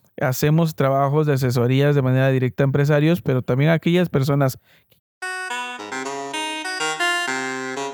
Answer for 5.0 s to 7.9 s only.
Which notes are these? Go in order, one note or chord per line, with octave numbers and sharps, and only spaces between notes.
F#4
B3
G#2
C3
C#3
D#4
F#4
D#3
F4
C3
C#3